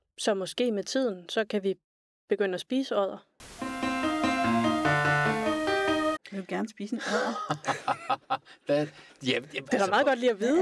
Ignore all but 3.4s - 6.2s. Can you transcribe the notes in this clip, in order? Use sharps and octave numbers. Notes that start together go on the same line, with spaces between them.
C4 F5
C4
D#4
C4
A#2
D#4
D3 F5
D3
A3
D#4 D#5
G4
D#4